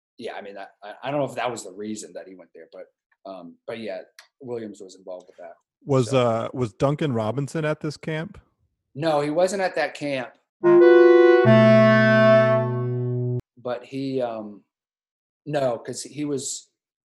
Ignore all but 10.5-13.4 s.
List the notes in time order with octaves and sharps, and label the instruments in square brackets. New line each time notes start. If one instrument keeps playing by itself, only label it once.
[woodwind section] D#3 G#3 [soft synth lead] F4
[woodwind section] F#4 B4
[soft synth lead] B2 [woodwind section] A3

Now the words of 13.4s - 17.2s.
but he um no, because he was